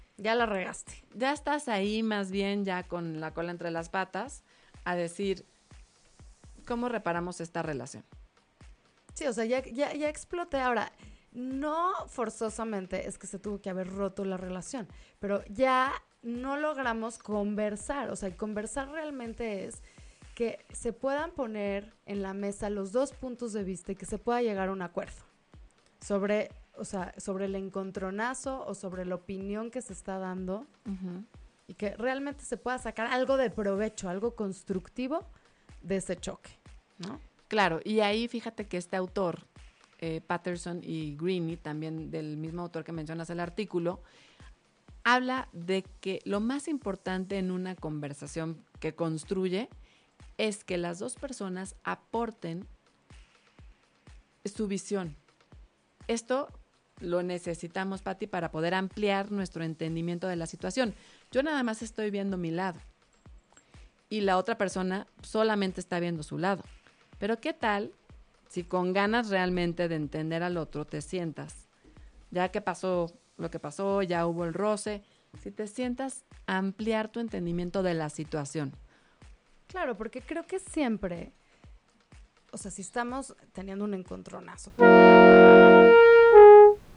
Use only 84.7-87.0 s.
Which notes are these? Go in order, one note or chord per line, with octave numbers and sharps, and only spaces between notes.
F#3 A#3 E4 A#4
G#4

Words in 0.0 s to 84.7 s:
Ya la regaste. ya estás ahí más bien ya con la cola entre las patas a decir, ¿cómo reparamos esta relación? Sí, o sea, ya, ya, ya exploté. Ahora, no forzosamente es que se tuvo que haber roto la relación, pero ya no logramos conversar. O sea, conversar realmente es que se puedan poner en la mesa los dos puntos de vista y que se pueda llegar a un acuerdo sobre, o sea, sobre el encontronazo o sobre la opinión que se está dando y que realmente se pueda sacar algo de provecho, algo constructivo de ese choque, ¿no? Claro, y ahí fíjate que este autor, eh, Patterson y Greeny, también del mismo autor que mencionas el artículo, habla de que lo más importante en una conversación que construye es que las dos personas aporten su visión. Esto lo necesitamos, Patti, para poder ampliar nuestro entendimiento de la situación. Yo nada más estoy viendo mi lado y la otra persona solamente está viendo su lado. Pero ¿qué tal si con ganas realmente de entender al otro te sientas? Ya que pasó lo que pasó, ya hubo el roce, si te sientas ampliar tu entendimiento de la situación. Claro, porque creo que siempre, o sea, si estamos teniendo un encontronazo,